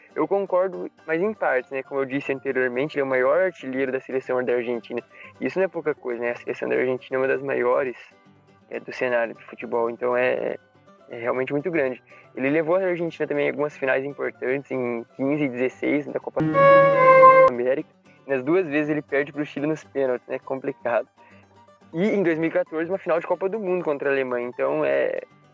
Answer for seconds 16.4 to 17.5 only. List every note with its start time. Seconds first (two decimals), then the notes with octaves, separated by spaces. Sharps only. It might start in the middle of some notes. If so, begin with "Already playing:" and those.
Already playing: D#3
16.55 C#5
16.96 C5